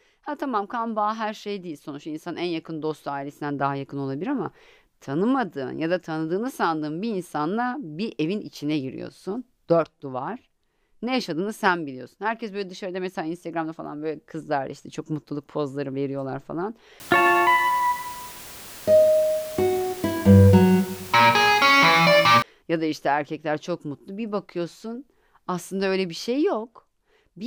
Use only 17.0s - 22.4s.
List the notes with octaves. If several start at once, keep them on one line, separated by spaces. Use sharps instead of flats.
F4 C#5 A5
B5
D#5
F#4
E4
G2
F#3
A#2
G#4
C#4
E3
D5
A#2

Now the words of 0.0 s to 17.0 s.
Ha tamam kan bağı her şey değil. Sonuçta insan en yakın dostu ailesinden daha yakın olabilir ama tanımadığın ya da tanıdığını sandığın bir insanla bir evin içine giriyorsun. Dört duvar. Ne yaşadığını sen biliyorsun. Herkes böyle dışarıda mesela Instagram'da falan böyle kızlar işte çok mutluluk pozları veriyorlar falan.